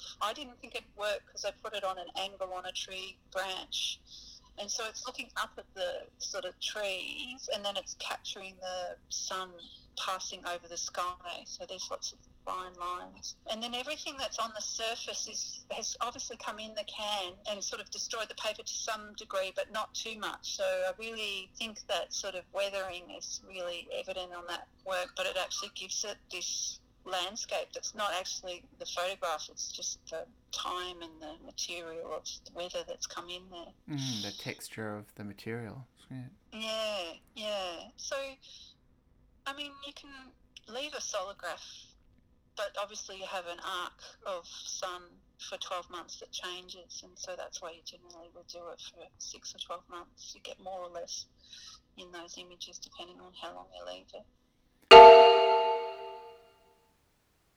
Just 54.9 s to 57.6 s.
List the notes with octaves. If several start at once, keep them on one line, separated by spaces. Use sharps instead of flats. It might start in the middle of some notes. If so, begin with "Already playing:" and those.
G4 A#4 E5 F5 A5